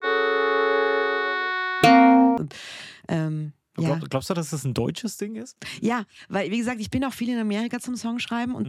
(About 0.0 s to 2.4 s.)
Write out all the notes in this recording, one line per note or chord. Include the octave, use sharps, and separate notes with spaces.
C#4 F#4 G#4 A4
A#3 C4